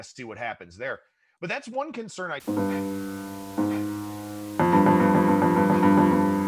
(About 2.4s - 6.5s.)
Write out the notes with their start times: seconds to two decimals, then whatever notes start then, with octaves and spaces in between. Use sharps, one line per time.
2.47 G#2
2.57 G2
3.58 G#2
4.60 F2
4.73 G2
4.86 F2
5.00 G2
5.15 F2
5.28 G2
5.42 F2
5.56 G2
5.70 F2
5.83 G2
5.98 F2
6.12 G2